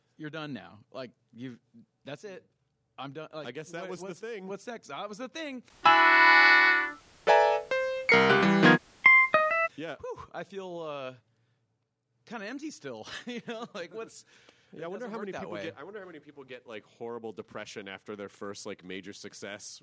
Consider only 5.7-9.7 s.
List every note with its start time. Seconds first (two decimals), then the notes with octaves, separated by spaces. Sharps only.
5.85 D4 E4 F#4 G#5 B5 E6
7.27 A4 B4 D5 E5 G#5 A#5
7.71 C5
8.09 C2 A#4 C7 C#7
8.29 C#2 G4 F#6
8.43 E3 G3
8.63 D#3 F3 B3 F4 A#4 G#6
9.06 C6
9.34 D#5
9.51 E5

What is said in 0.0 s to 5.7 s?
You're done now. Like you that's it. I'm done. Like, I guess that what- was the thing. What's next? That was the thing.